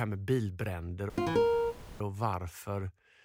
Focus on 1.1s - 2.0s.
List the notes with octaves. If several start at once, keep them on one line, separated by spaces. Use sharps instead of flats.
F4
E3
A#4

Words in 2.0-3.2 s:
och varför,